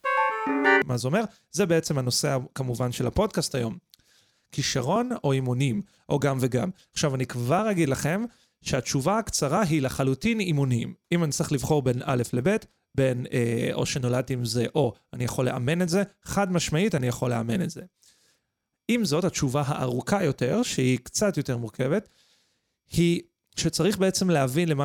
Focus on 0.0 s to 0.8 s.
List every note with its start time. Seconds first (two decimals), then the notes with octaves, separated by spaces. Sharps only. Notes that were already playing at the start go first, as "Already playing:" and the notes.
0.05 C5 C#5
0.17 A5
0.31 A4
0.47 C#4 D4 G#4
0.65 G4 D5 G5 A#5 F#6 B6